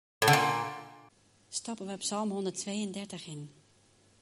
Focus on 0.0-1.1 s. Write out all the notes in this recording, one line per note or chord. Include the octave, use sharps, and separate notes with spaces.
A2
D3
A#2